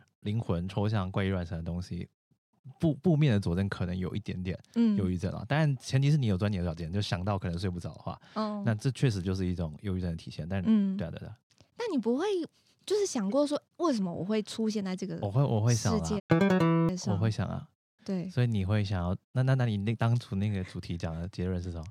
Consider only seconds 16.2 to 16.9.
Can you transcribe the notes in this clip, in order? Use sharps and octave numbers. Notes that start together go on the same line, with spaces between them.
E3
G3
F#3
E3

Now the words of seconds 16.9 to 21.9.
我会想啊，对，所以你会想要那那那你那当初那个主题讲的结论是什么？